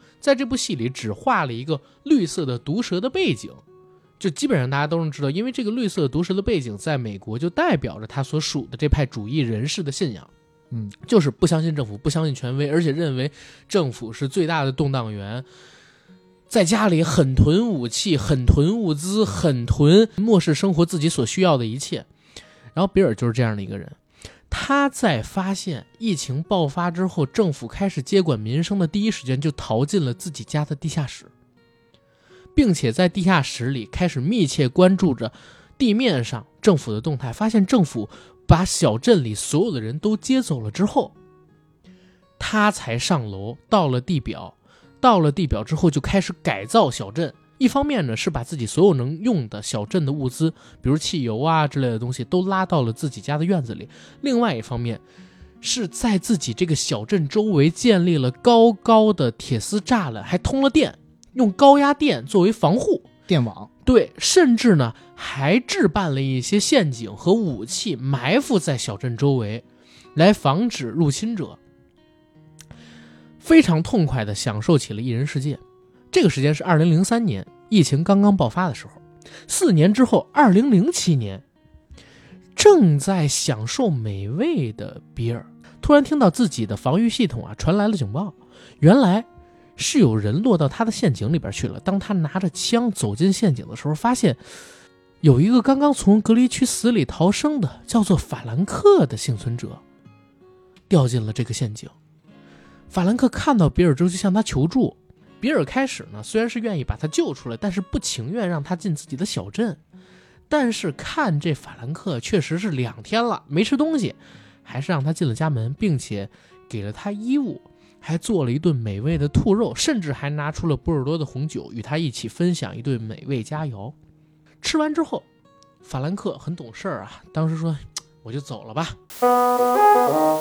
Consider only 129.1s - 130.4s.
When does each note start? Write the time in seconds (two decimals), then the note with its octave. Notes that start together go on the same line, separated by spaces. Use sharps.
129.22 B3
129.58 B3
129.76 G#4
129.94 B3
130.08 C#3
130.12 D#3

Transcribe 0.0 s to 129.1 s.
在这部戏里，只画了一个绿色的毒蛇的背景，就基本上大家都能知道，因为这个绿色毒蛇的背景在美国就代表着他所属的这派主义人士的信仰。嗯，就是不相信政府，不相信权威，而且认为政府是最大的动荡源。在家里狠囤武器，狠囤物资，狠囤漠视生活自己所需要的一切。然后比尔就是这样的一个人，他在发现疫情爆发之后，政府开始接管民生的第一时间，就逃进了自己家的地下室，并且在地下室里开始密切关注着地面上政府的动态，发现政府把小镇里所有的人都接走了之后，他才上楼到了地表，到了地表之后就开始改造小镇。一方面呢是把自己所有能用的小镇的物资，比如汽油啊之类的东西都拉到了自己家的院子里；另外一方面，是在自己这个小镇周围建立了高高的铁丝栅栏，还通了电，用高压电作为防护。电网。对，甚至呢还置办了一些陷阱和武器埋伏在小镇周围，来防止入侵者。非常痛快的享受起了异人世界。这个时间是二零零三年，疫情刚刚爆发的时候。四年之后，二零零七年，正在享受美味的比尔突然听到自己的防御系统啊传来了警报，原来是有人落到他的陷阱里边去了。当他拿着枪走进陷阱的时候，发现有一个刚刚从隔离区死里逃生的叫做法兰克的幸存者掉进了这个陷阱。法兰克看到比尔之后就向他求助。比尔开始呢虽然是愿意把他救出来，但是不情愿让他进自己的小镇。但是看这法兰克确实是两天了没吃东西，还是让他进了家门，并且给了他衣物，还做了一顿美味的兔肉，甚至还拿出了波尔多的红酒与他一起分享一顿美味佳肴。吃完之后，法兰克很懂事儿啊，当时说：“我就走了吧。”